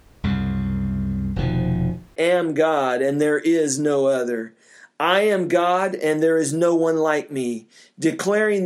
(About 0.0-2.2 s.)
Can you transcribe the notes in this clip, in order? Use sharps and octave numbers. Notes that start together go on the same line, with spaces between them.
C2 F#2 C#3
F1 B2 D#3 F3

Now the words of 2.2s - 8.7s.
am God and there is no other. I am God and there is no one like me, declaring